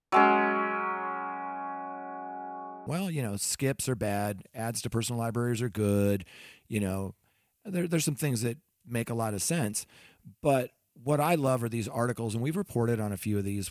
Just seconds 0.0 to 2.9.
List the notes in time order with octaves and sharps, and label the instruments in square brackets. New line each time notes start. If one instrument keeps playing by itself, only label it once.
[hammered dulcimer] F#3 G#3 C#4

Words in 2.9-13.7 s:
Well, you know, skips are bad, adds to personal libraries are good, you know, there, there's some things that make a lot of sense. But what I love are these articles, and we've reported on a few of these